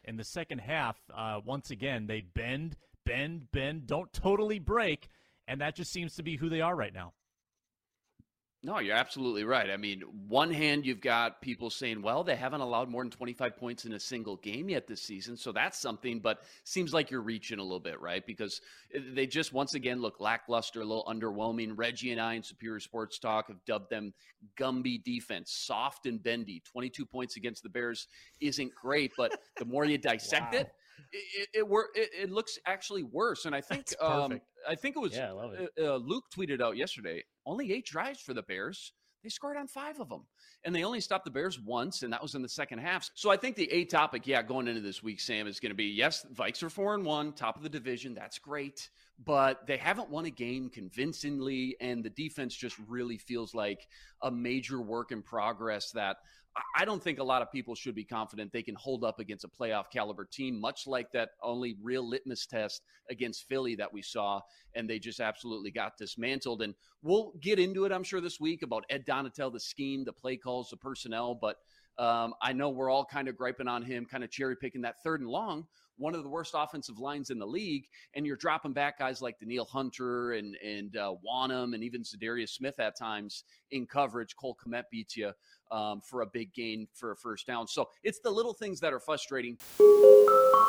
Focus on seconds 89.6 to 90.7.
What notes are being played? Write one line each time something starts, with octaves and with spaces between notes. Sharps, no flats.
G#4
C5
E6
C#6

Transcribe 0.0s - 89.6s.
In the second half, uh, once again, they bend, bend, bend, don't totally break, and that just seems to be who they are right now. No, you're absolutely right. I mean, one hand, you've got people saying, well, they haven't allowed more than 25 points in a single game yet this season. So that's something, but seems like you're reaching a little bit, right? Because they just once again look lackluster, a little underwhelming. Reggie and I in Superior Sports Talk have dubbed them Gumby defense, soft and bendy. 22 points against the Bears isn't great, but the more you dissect wow. it, it, it, it, it, looks actually worse. And I think um, I think it was yeah, it. Uh, uh, Luke tweeted out yesterday. Only eight drives for the Bears. They scored on five of them, and they only stopped the Bears once, and that was in the second half. So I think the A topic, yeah, going into this week, Sam, is going to be yes, Vikes are four and one, top of the division. That's great, but they haven't won a game convincingly, and the defense just really feels like a major work in progress that I don't think a lot of people should be confident they can hold up against a playoff caliber team, much like that only real litmus test against Philly that we saw, and they just absolutely got dismantled. And we'll get into it, I'm sure, this week about Ed Donatell, the scheme, the play calls, the personnel. But um, I know we're all kind of griping on him, kind of cherry picking that third and long one of the worst offensive lines in the league, and you're dropping back guys like Danielle Hunter and and uh, Wonnum and even Za'Darius Smith at times in coverage. Cole Kmet beats you um, for a big gain for a first down. So it's the little things that are frustrating.